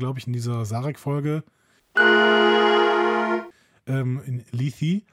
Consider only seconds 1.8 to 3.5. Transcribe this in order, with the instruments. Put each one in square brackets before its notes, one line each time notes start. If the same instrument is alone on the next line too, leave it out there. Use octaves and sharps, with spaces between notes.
[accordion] A3 F4 A#4 [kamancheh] G#4 [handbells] F#6